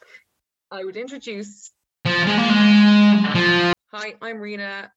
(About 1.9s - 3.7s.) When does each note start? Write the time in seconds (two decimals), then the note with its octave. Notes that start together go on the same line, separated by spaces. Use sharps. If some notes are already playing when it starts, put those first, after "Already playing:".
2.06 F3
2.27 G#3
2.38 A#3
2.50 G#3
3.35 F3